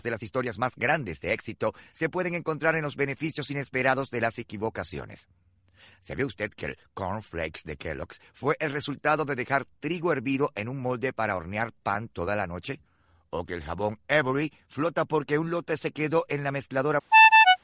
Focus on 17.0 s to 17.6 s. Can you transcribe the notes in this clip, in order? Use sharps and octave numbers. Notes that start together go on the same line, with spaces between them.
A5
A5
F#5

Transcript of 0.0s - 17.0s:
de las historias más grandes de éxito se pueden encontrar en los beneficios inesperados de las equivocaciones. ¿Sabe usted que el cornflakes de Kellogg's fue el resultado de dejar trigo hervido en un molde para hornear pan toda la noche? ¿O que el jabón Avery flota porque un lote se quedó en la mezcladora